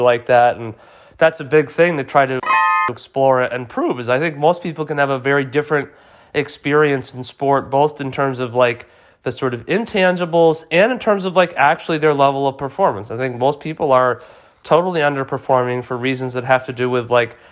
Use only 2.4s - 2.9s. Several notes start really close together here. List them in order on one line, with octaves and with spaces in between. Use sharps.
B5 D#5 C6 A5